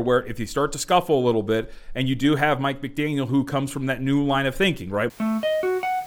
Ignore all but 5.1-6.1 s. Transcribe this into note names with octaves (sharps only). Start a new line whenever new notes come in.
A3
D#5
F#4
F#5